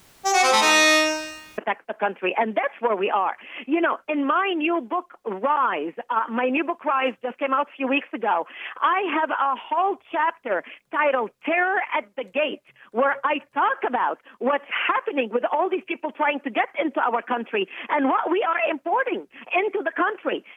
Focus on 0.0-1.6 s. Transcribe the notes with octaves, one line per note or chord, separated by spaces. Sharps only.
G4
F#4
C4
A3
D#4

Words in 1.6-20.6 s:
protect the country, and that's where we are. You know, in my new book, Rise, uh, my new book, Rise, just came out a few weeks ago. I have a whole chapter titled "Terror at the Gate," where I talk about what's happening with all these people trying to get into our country and what we are importing into the country.